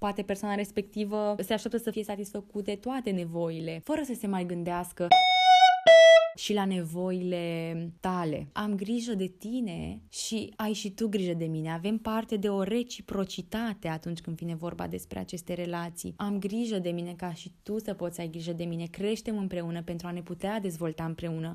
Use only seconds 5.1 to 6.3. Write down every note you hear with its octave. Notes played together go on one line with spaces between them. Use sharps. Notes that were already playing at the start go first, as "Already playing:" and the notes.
F#5
E5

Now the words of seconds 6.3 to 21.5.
și la nevoile tale. Am grijă de tine și ai și tu grijă de mine. Avem parte de o reciprocitate atunci când vine vorba despre aceste relații. Am grijă de mine ca și tu să poți ai grijă de mine. Creștem împreună pentru a ne putea dezvolta împreună.